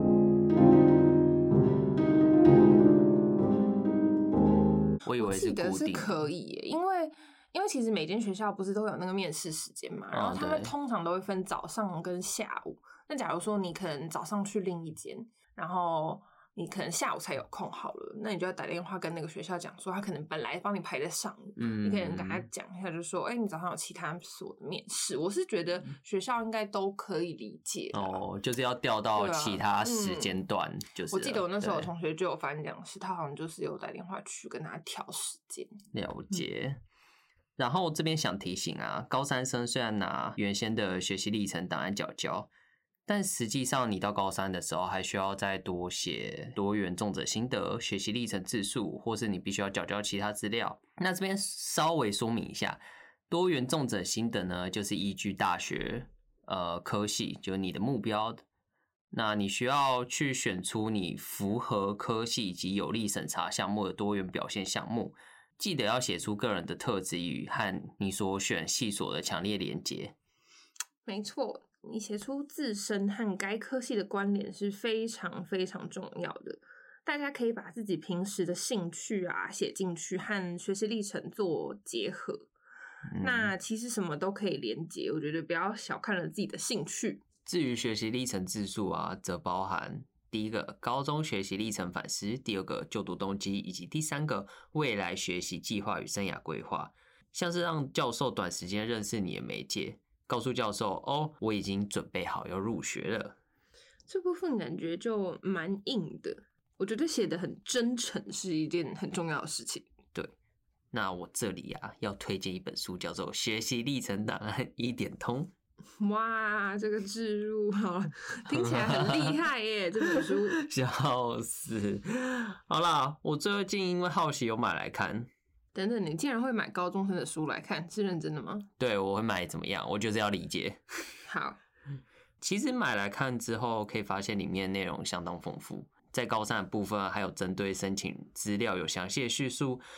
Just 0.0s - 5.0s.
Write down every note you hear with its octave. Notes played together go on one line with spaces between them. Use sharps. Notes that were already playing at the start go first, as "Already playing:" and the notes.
Already playing: F2 D3 F3 G#3 C4 D#5
D#4
F2 D3 G3 C4 F4
D#4
D#4
D2 C3 G3
D#4
D#4
D#4
F4
D2 C3 F3 G#3 C4 D#4
D#4
D#4
D4
G#2 G3 C4
D#4
D#2 D#3 G#3 C4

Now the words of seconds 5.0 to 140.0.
我以为是固定的，可以耶，因为因为其实每间学校不是都有那个面试时间嘛，然后他们通常都会分早上跟下午。那假如说你可能早上去另一间，然后你可能下午才有空好了，那你就要打电话跟那个学校讲说，他可能本来帮你排在上午，嗯，你可能跟他讲一下，就说，哎、你早上有其他所的面试。我是觉得学校应该都可以理解哦，就是要调到其他时间段，就是我记得我那时候有同学就有发生这样事，他好像就是有打电话去跟他调时间。了解。然后这边想提醒啊，高三生虽然拿原先的学习历程档案缴交，但实际上你到高三的时候，还需要再多写多元重者心得、学习历程字数，或是你必须要缴交其他资料。那这边稍微说明一下，多元重者心得呢，就是依据大学呃科系，就你的目标那你需要去选出你符合科系以及有利审查项目的多元表现项目，记得要写出个人的特质与和你所选系所的强烈连结。没错，你写出自身和该科系的关联是非常非常重要的。大家可以把自己平时的兴趣啊写进去，和学习历程做结合。嗯那其实什么都可以连接，我觉得不要小看了自己的兴趣。至于学习历程字数啊，则包含第一个高中学习历程反思，第二个就读动机，以及第三个未来学习计划与生涯规划。像是让教授短时间认识你的媒介，告诉教授哦，我已经准备好要入学了。这部分感觉就蛮硬的，我觉得写的很真诚是一件很重要的事情。对那我这里啊，要推荐一本书，叫做《学习历程档案一点通》。哇，这个置入好了，听起来很厉害耶！这本书笑死！好啦，我最近因为好奇有买来看，等等，你竟然会买高中生的书来看，是认真的吗？对我会买怎么样？我就是要理解。好，其实买来看之后，可以发现里面内容相当丰富，在高三的部分还有针对申请资料有详细的叙述，